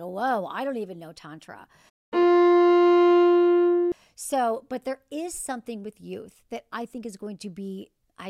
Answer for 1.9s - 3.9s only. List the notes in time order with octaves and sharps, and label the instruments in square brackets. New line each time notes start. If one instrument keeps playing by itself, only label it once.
[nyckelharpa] F4